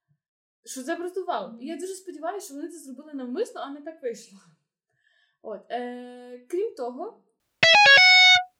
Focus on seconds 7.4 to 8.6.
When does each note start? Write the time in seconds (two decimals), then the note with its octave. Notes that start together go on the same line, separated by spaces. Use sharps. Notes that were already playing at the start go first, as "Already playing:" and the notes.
7.64 E5
7.75 G#5
7.86 C#5
7.97 F#5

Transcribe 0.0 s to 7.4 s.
що вау. І я дуже сподіваюся, що вони це зробили навмисно, а не так вийшло. От, е, крім того,